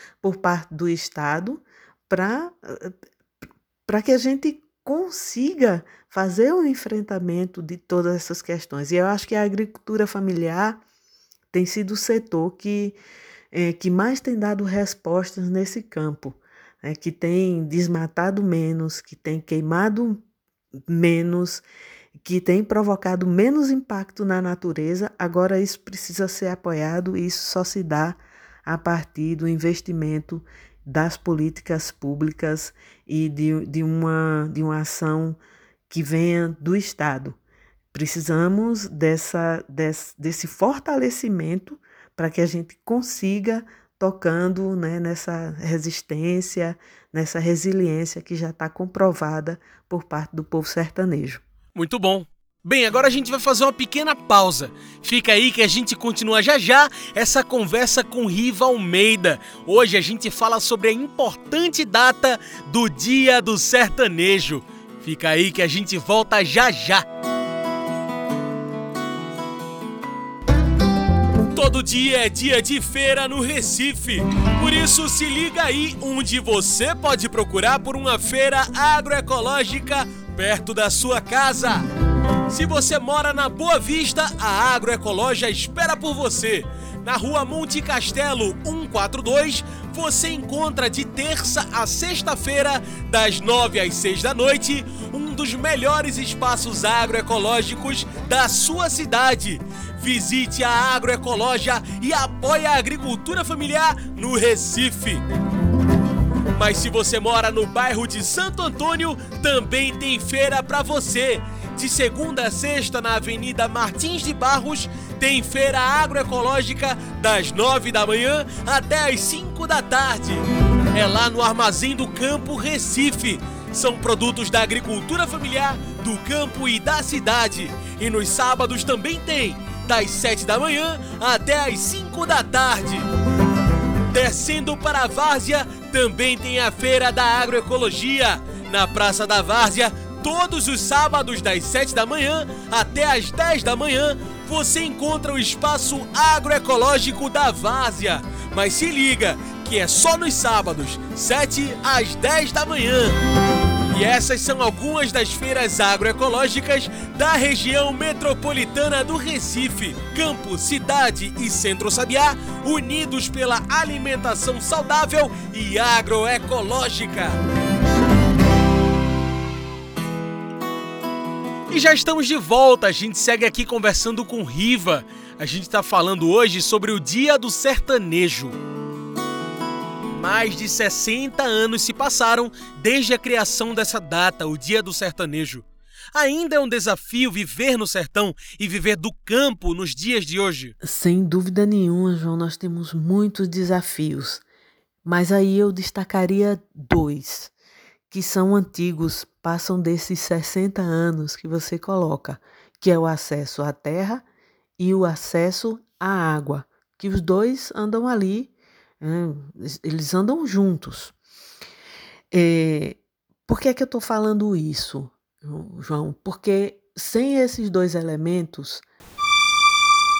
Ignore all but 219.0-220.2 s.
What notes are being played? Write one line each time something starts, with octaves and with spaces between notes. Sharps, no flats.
D6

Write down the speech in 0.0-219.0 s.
por parte do Estado para que a gente consiga fazer o enfrentamento de todas essas questões. E eu acho que a agricultura familiar tem sido o setor que, é, que mais tem dado respostas nesse campo, é, que tem desmatado menos, que tem queimado menos, que tem provocado menos impacto na natureza. Agora, isso precisa ser apoiado e isso só se dá a partir do investimento das políticas públicas e de, de, uma, de uma ação que venha do Estado. Precisamos dessa, desse, desse fortalecimento para que a gente consiga tocando né, nessa resistência, nessa resiliência que já está comprovada por parte do povo sertanejo. Muito bom. Bem, agora a gente vai fazer uma pequena pausa. Fica aí que a gente continua já já essa conversa com Riva Almeida. Hoje a gente fala sobre a importante data do Dia do Sertanejo. Fica aí que a gente volta já já. Todo dia é dia de feira no Recife. Por isso, se liga aí onde você pode procurar por uma feira agroecológica perto da sua casa. Se você mora na Boa Vista, a Agroecológica espera por você. Na rua Monte Castelo 142, você encontra de terça a sexta-feira, das 9 às 6 da noite, dos melhores espaços agroecológicos da sua cidade. Visite a Agroecológica e apoie a agricultura familiar no Recife. Mas se você mora no bairro de Santo Antônio, também tem feira para você. De segunda a sexta, na Avenida Martins de Barros, tem feira agroecológica das nove da manhã até as cinco da tarde. É lá no Armazém do Campo Recife. São produtos da agricultura familiar, do campo e da cidade. E nos sábados também tem das 7 da manhã até as 5 da tarde. Descendo para a Várzea, também tem a Feira da Agroecologia. Na Praça da Várzea, todos os sábados das 7 da manhã até as 10 da manhã, você encontra o espaço agroecológico da Várzea. Mas se liga, que é só nos sábados, 7 às 10 da manhã. E essas são algumas das feiras agroecológicas da região metropolitana do Recife, Campo, Cidade e Centro Sabiá, unidos pela alimentação saudável e agroecológica. E já estamos de volta, a gente segue aqui conversando com Riva. A gente está falando hoje sobre o Dia do Sertanejo. Mais de 60 anos se passaram desde a criação dessa data, o Dia do Sertanejo. Ainda é um desafio viver no sertão e viver do campo nos dias de hoje? Sem dúvida nenhuma, João, nós temos muitos desafios. Mas aí eu destacaria dois, que são antigos, passam desses 60 anos que você coloca, que é o acesso à terra e o acesso à água, que os dois andam ali, eles andam juntos. É, por que, é que eu estou falando isso? João, porque sem esses dois elementos